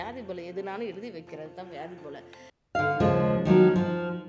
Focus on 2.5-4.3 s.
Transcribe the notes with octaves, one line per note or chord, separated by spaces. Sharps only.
D3 F5
D#2 C#3 F3 G#3
D#3 F3 F#3 A#3
F3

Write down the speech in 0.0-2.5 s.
வியாதி போல் எதுனாலும் எழுதி வைக்கிறது தான் வியாதி போல்.